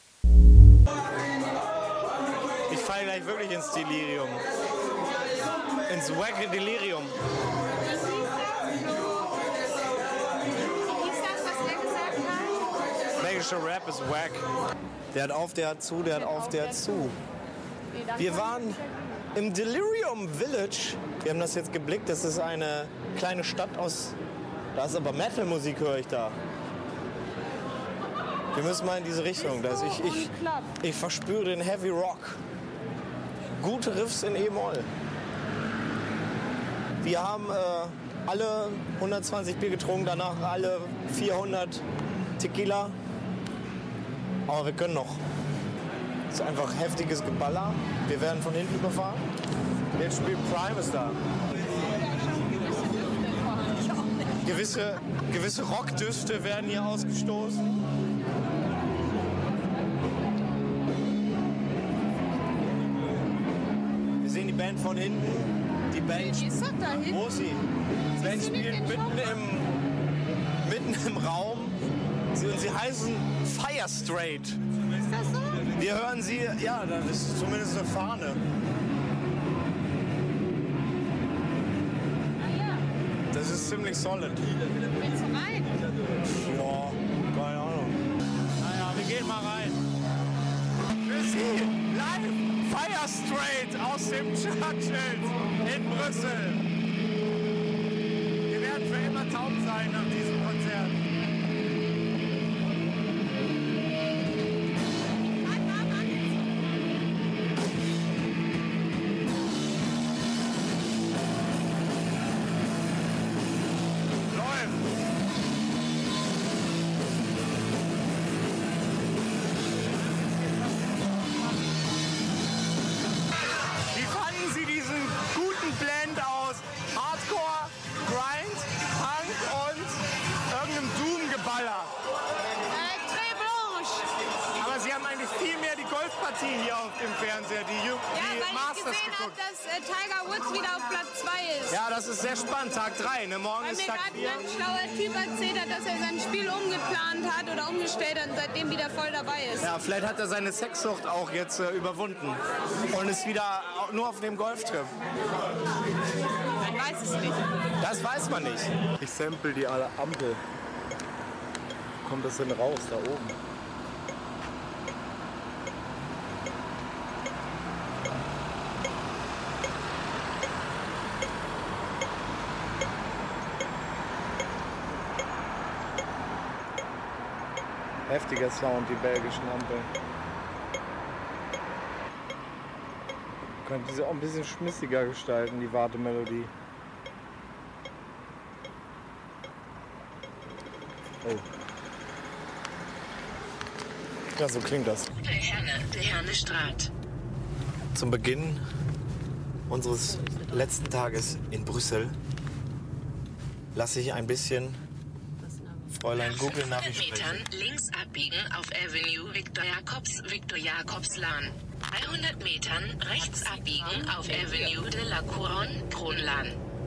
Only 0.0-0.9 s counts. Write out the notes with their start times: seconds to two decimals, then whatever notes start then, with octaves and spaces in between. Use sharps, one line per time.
0.24 A#1
0.38 G1
0.54 G2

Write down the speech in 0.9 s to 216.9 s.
Ich falle gleich wirklich ins Delirium. Ins wacke Delirium. Belgischer Rap ist wack. Der hat auf, der hat zu, der hat auf, der hat zu. Wir waren im Delirium Village. Wir haben das jetzt geblickt. Das ist eine kleine Stadt aus. Da ist aber Metal-Musik, höre ich da. Wir müssen mal in diese Richtung. Das ich, ich, ich verspüre den Heavy Rock. Gute Riffs in E-Moll. Wir haben äh, alle 120 Bier getrunken, danach alle 400 Tequila. Aber wir können noch. Es ist einfach heftiges Geballer. Wir werden von hinten überfahren. Jetzt spielt Primus da. Gewisse, gewisse Rockdüfte werden hier ausgestoßen. Die Band von hinten. Die Band. Die ist doch da hinten. Wo sie? Die Band spielt mitten im, mitten im Raum. Sie, und sie heißen Fire Straight. Ist das so? Wir hören sie, ja, das ist zumindest eine Fahne. Ah. Das ist ziemlich solid. Willst du rein? Ja, keine Ahnung. Naja, wir gehen mal rein. Sie, live Fire Straight aus dem Churchill in Brüssel. Golfpartie hier auf dem Fernseher, die, Ju- Ja, die weil ich gesehen habe, dass äh, Tiger Woods wieder auf Platz 2 ist. Ja, das ist sehr spannend. Tag 3, ne? Morgen Weil ist mir Tag gerade 4. ein schlauer Typ erzählt hat, dass er sein Spiel umgeplant hat oder umgestellt hat und seitdem wieder voll dabei ist. Ja, vielleicht hat er seine Sexsucht auch jetzt äh, überwunden und ist wieder nur auf dem Golftrip. Man weiß es nicht. Das weiß man nicht. Ich sample die alle Ampel. Kommt das denn raus, da oben? Heftiger Sound, die belgischen Ampeln. Könnte diese auch ein bisschen schmissiger gestalten, die Wartemelodie. Oh. Ja, so klingt das. Der Herne, der Hernestraat. Zum Beginn unseres letzten Tages in Brüssel lasse ich ein bisschen Fräulein Google Navi 500 sprechen. Metern links abbiegen auf Avenue Victor Jacobs, Victor Jacobslan. 300 Metern rechts abbiegen auf Avenue de la Couronne, Kronlan.